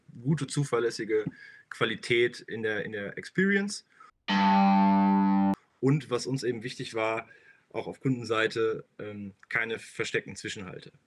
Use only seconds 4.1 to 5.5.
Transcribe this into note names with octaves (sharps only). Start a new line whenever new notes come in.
G2